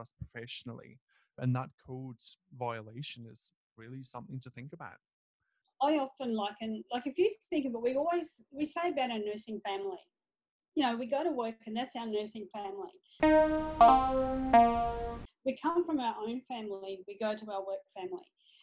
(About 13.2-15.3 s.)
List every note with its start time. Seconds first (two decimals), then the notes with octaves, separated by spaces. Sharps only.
13.23 D#4
13.81 A#3
13.88 C4
14.53 A#3